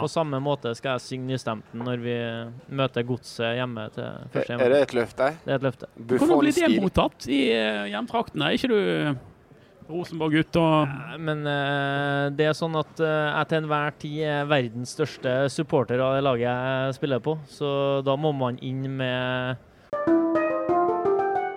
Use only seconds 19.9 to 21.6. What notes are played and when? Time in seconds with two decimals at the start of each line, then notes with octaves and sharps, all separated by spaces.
19.93 D5
20.07 E4
20.35 D#5
20.50 C5
20.69 F4
20.88 A4
21.05 G4
21.19 G5
21.35 F#5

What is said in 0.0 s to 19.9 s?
På samme måte skal jeg synge nystemten når vi møter godset hjemme til første Er det et løfte? Det er et løfte. Hvordan blir det mottatt i hjemtraktene? Er ikke du Rosenborg-gutt og Men uh, det er sånn at uh, jeg til enhver tid er verdens største supporter av det laget jeg spiller på. Så da må man inn med